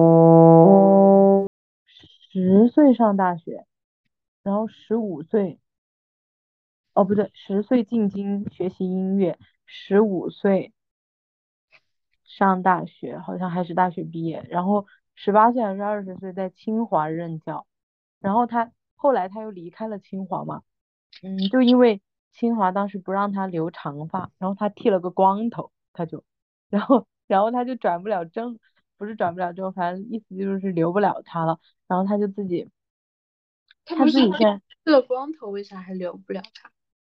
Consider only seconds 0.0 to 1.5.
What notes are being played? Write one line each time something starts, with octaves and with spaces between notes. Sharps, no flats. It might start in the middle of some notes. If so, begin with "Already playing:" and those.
Already playing: E3
G3